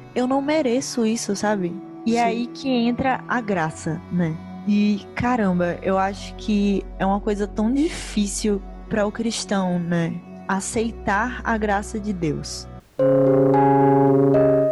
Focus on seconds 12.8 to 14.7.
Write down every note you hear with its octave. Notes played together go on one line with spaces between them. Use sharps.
C#3 C5
G4
G#5
G4
G4
D#5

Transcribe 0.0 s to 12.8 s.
eu não mereço isso, sabe? E Sim. é aí que entra a graça, né? E caramba, eu acho que é uma coisa tão difícil para o cristão, né? Aceitar a graça de Deus.